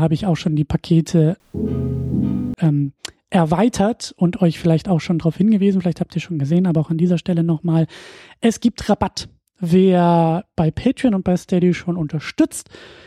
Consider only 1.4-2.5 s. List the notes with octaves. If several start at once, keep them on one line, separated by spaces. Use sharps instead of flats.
E2 C3 E3 A3
G2 E3 B3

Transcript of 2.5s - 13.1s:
ähm, erweitert und euch vielleicht auch schon darauf hingewiesen, vielleicht habt ihr schon gesehen, aber auch an dieser Stelle nochmal, es gibt Rabatt. Wer bei Patreon und bei Steady schon unterstützt,